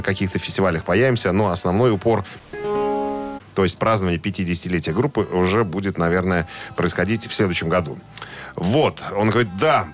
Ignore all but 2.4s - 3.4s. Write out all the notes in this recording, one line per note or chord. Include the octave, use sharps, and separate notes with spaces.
G#4
G#3
C#4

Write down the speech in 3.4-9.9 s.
то есть празднование 50-летия группы уже будет, наверное, происходить в следующем году. Вот, он говорит, да,